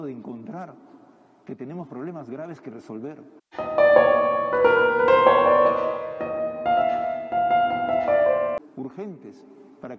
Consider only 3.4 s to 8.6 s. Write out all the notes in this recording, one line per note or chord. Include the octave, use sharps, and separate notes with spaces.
D#5
D5
C#5
B4
A#4
B4
B4
C5
C#5
D5
D#5
D#5
F5
E5
F5
F5
F5
E5
D5
C5